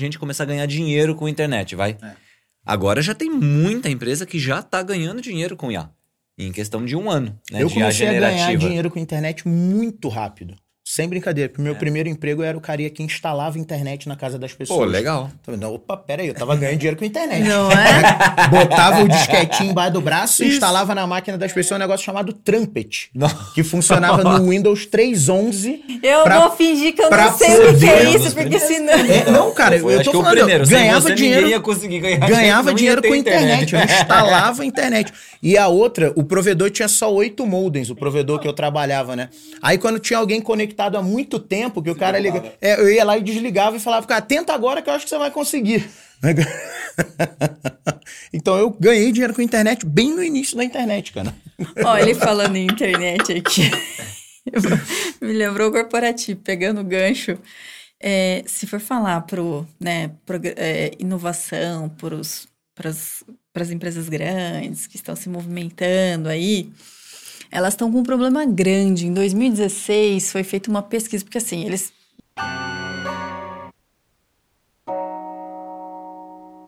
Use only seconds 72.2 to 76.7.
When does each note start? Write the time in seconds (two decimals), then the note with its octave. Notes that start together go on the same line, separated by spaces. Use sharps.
72.38 F#2 C3 F#3 G5 A5 D6 F#6
73.05 C#5 D5 A#5
74.87 F#3 D#4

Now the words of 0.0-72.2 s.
gente começar a ganhar dinheiro com a internet, vai? É. Agora já tem muita empresa que já tá ganhando dinheiro com IA. Em questão de um ano, né? Eu comecei a ganhar dinheiro com internet muito rápido. Sem brincadeira, porque o meu primeiro emprego era o cara que instalava internet na casa das pessoas. Pô, legal. Então, não, opa, peraí, eu tava ganhando dinheiro com internet. Não é? Botava o disquetinho embaixo do braço e instalava na máquina das pessoas um negócio chamado Trumpet, que funcionava no Windows 3.11. Eu Pra- vou fingir que eu não sei o que é isso, porque senão. É, não, cara, eu acho tô o falando, primeiro. eu ganhava você, dinheiro ninguém ia conseguir ganhar ganhava não ia dinheiro com internet. Eu instalava a internet. E a outra, o provedor tinha só oito modems, o provedor que eu trabalhava, né? Aí quando tinha alguém conectado há muito tempo, que o cara liga, é, eu ia lá e desligava e falava, cara, tenta agora que eu acho que você vai conseguir. então eu ganhei dinheiro com internet bem no início da internet, cara. Ó, ele falando em internet aqui. Me lembrou o corporativo, pegando o gancho. É, se for falar pro, né, é, inovação para as empresas grandes que estão se movimentando aí, elas estão com um problema grande. Em 2016 foi feita uma pesquisa, porque assim, eles